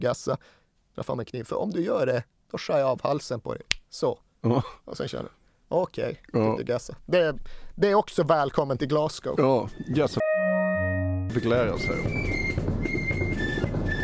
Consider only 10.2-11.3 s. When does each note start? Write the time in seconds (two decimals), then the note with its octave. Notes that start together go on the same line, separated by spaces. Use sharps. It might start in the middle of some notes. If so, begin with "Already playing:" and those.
Already playing: D#5
10.35 F#3
10.77 F#2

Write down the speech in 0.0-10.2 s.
Gassa. Dra fram en kniv, för om du gör det, då skär jag av halsen på dig. Så. Ja. Och sen kör du. Okej, Ja. tyckte Gassa. Det, det är också välkommen till Glasgow. Ja, Gassa